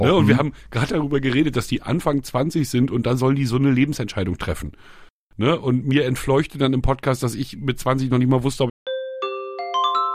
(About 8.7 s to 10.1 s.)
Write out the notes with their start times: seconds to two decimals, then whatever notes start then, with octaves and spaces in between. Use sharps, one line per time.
8.87 C5
9.22 G4 D6
9.59 F5
9.74 C6
9.84 D6
9.94 G4 E6